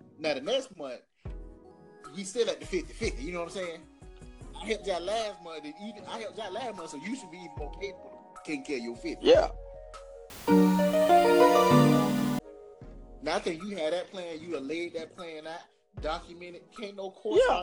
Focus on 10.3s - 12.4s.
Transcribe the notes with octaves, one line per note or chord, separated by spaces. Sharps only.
F#3 D4 A#4 A#5
D5
D#5
F4 F5
A#4 A#5
B4 B5
D5 D6
D3 G#3 B3 D4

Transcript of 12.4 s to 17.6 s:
Now I think you had that plan, you have laid that plan out, documented. Can't no court Yeah.